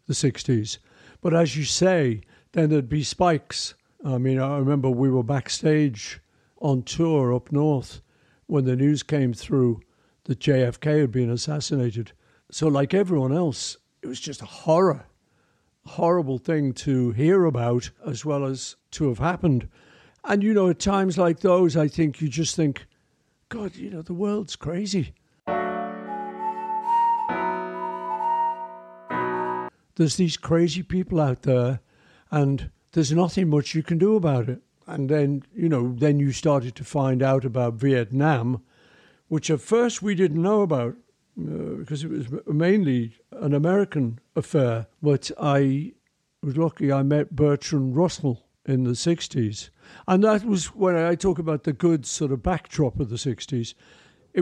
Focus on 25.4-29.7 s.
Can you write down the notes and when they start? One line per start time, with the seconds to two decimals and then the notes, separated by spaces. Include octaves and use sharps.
25.47 F#3 A3 D4 F#4 F5
26.08 G#5
26.38 A5
26.83 A#5
27.17 A5
27.28 F#3 B3 E4 A#5
27.74 B5
27.83 A#5
27.91 B5
28.09 A5
28.19 A#5
29.10 B2 F#3 B3 D#4 B5
29.33 A#5
29.45 B5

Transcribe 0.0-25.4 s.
the 60s. But as you say, then there'd be spikes. I mean, I remember we were backstage on tour up north when the news came through that JFK had been assassinated. So, like everyone else, it was just a horror, horrible thing to hear about as well as to have happened. And, you know, at times like those, I think you just think, God, you know, the world's crazy.